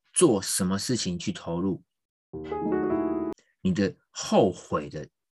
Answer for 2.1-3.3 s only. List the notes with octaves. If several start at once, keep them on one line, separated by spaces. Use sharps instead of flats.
D#2
G#4
D#3 F#3 A3 D#4
F#4
F#4
D#2 E4